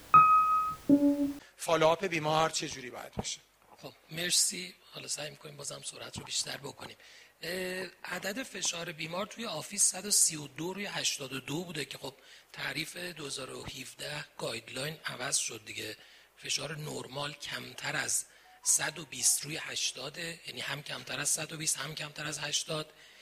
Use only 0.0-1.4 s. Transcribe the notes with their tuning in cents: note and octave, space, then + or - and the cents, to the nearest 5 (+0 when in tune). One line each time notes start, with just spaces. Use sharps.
D#6 +25
D4 -45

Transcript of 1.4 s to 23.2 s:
follow-up بیمار چجوری باید بشه خب مرسی. حالا سعی می‌کنیم بازم سرعت رو بیشتر بکنیم. عدد فشار بیمار توی office 132 روی 82 بوده که خب تعریف 2017 guideline عوض شد دیگه. فشار نرمال کمتر از 120 روی 80 یعنی هم کمتر از 120 هم کمتر از 80